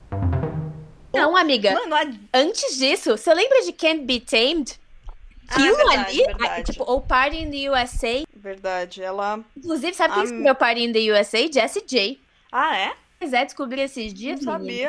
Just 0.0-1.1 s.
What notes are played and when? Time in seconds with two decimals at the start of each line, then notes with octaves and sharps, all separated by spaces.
0.12 G2
0.22 F2
0.33 C3
0.43 D#3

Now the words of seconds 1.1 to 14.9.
Não, amiga, Mano, a... antes disso, você lembra de Can't Be Tamed? Ah, Aquilo verdade, ali, verdade. ah, tipo, ou Party in the USA. Verdade, ela. Inclusive, sabe quem Ah, escreveu Party in the USA? Jessie J. Ah, é? Pois é, descobri esses dias, Não menina.